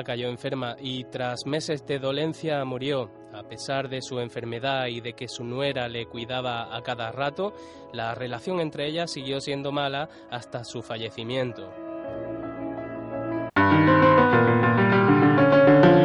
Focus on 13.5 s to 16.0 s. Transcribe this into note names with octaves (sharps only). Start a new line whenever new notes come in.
G2
D#3
C4
C4
B3
A#2
A#2
A#2
G3
G3
D3
D3
C#4
C#4
D3
F3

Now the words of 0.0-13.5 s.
cayó enferma y tras meses de dolencia murió. A pesar de su enfermedad y de que su nuera le cuidaba a cada rato, la relación entre ellas siguió siendo mala hasta su fallecimiento.